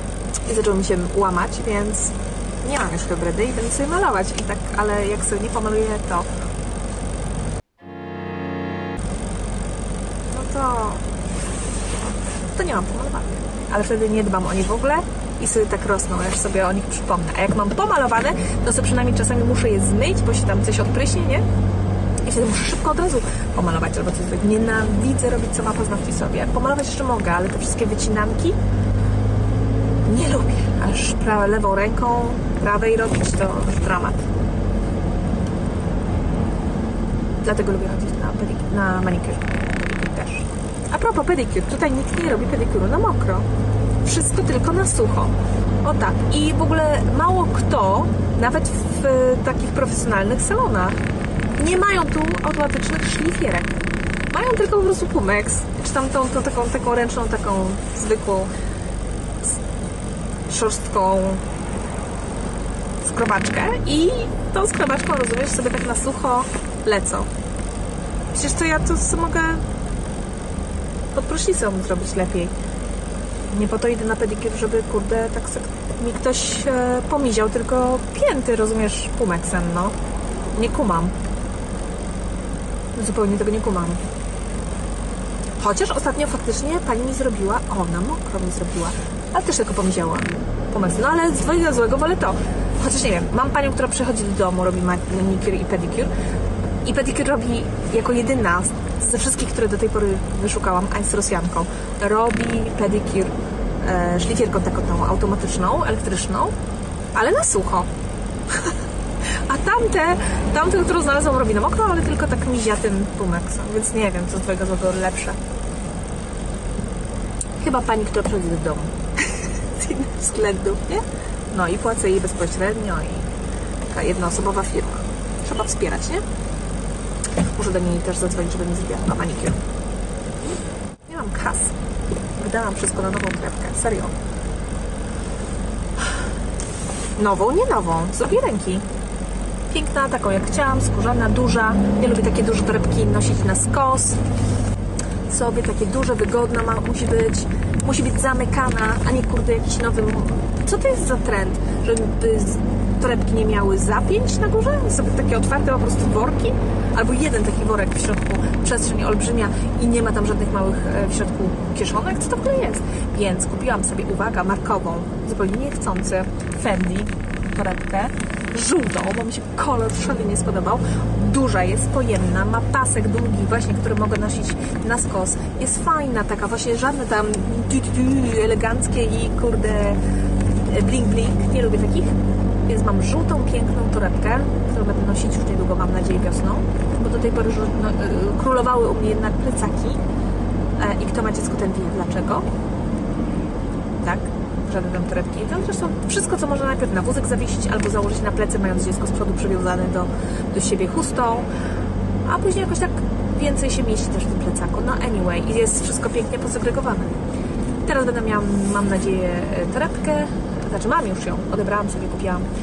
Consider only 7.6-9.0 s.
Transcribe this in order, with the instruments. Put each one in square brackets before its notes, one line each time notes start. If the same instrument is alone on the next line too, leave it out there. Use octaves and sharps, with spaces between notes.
[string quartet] F#2 D#3 A3 C#4 F4